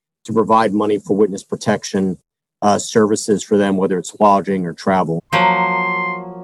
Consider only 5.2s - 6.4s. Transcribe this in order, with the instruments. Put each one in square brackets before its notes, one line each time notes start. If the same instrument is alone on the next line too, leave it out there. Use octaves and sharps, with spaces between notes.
[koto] F3 F#3 A#3 [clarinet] C6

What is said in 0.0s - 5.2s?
to provide money for witness protection uh, services for them, whether it's lodging or travel.